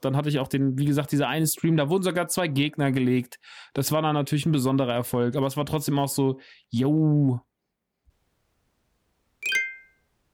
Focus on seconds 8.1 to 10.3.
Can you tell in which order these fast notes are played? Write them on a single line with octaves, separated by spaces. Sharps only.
D7 D#7 G7 G6 C7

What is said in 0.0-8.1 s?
Dann hatte ich auch den, wie gesagt, dieser eine Stream, da wurden sogar zwei Gegner gelegt. Das war dann natürlich ein besonderer Erfolg, aber es war trotzdem auch so, yo,